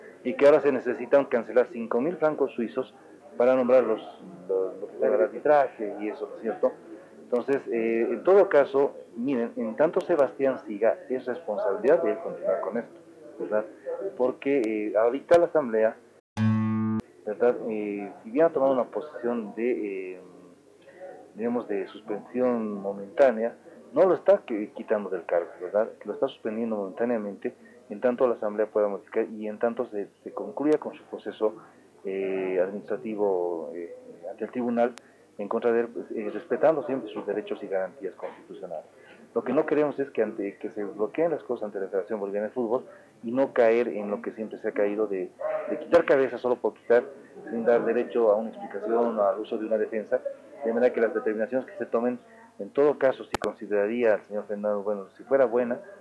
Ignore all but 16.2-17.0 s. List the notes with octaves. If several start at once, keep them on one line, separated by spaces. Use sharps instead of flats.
A2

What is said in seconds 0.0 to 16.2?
y que ahora se necesitan cancelar cinco mil francos suizos para nombrar los, los, lo que se llama el arbitraje y eso, ¿no es cierto? Entonces, eh, en todo caso, miren, en tanto Sebastián siga, es responsabilidad de él continuar con esto, ¿verdad? Porque eh, ahorita la Asamblea,